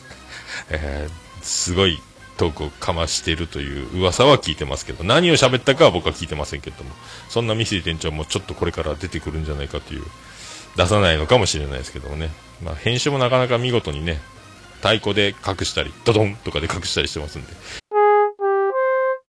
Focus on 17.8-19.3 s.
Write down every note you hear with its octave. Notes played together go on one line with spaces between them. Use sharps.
G#4
G4
C5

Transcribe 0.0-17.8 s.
えーすごいトークをかましているという噂は聞いてますけど、何を喋ったかは僕は聞いてませんけども、そんなミスティ店長もちょっとこれから出てくるんじゃないかという、出さないのかもしれないですけどもね、まあ、編集もなかなか見事にね、太鼓で隠したり、ドドンとかで隠したりしてますんで、